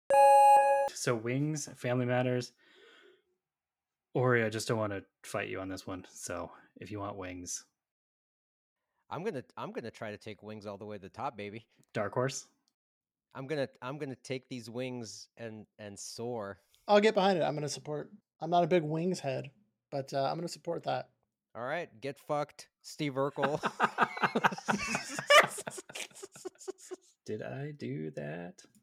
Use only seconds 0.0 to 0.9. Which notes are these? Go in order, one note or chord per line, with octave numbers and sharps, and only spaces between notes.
C#5 G#5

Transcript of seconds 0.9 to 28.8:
So Wings, Family Matters. Ori, I just don't want to fight you on this one. So if you want Wings, I'm gonna I'm gonna try to take wings all the way to the top, baby. Dark Horse. I'm gonna I'm gonna take these wings and and soar. I'll get behind it. I'm going to support. I'm not a big Wings head, but uh, I'm going to support that. All right, get fucked, Steve Urkel. Did I do that?